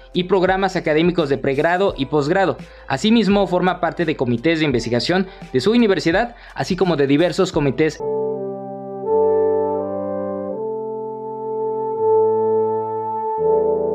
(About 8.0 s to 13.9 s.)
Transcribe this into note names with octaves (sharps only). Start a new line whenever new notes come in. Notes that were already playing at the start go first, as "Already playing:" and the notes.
Already playing: C3 G3 A4
G4
G2 G3 A4
C5
C3 A3 A4
A2 A3 A4
E2 E3 G3